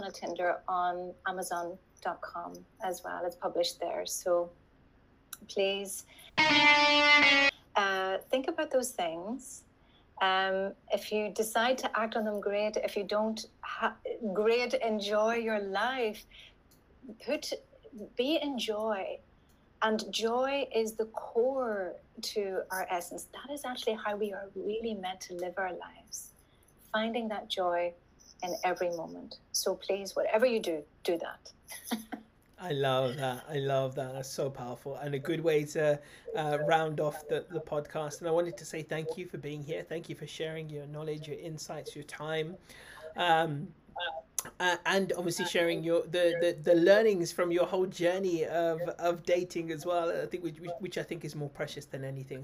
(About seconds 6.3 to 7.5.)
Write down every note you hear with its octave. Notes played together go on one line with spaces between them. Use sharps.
D#4
D4
C#4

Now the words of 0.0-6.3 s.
a Tinder on Amazon.com as well. It's published there. So please